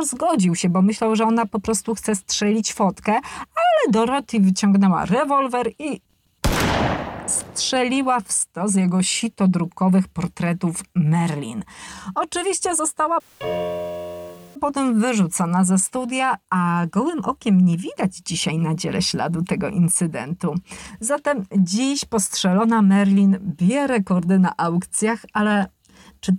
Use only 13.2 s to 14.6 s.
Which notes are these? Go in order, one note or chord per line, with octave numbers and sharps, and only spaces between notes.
F2 C#5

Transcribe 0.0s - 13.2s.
zgodził się, bo myślał, że ona po prostu chce strzelić fotkę, ale Dorothy wyciągnęła rewolwer i strzeliła w sto z jego sitodrukowych portretów Merlin. Oczywiście została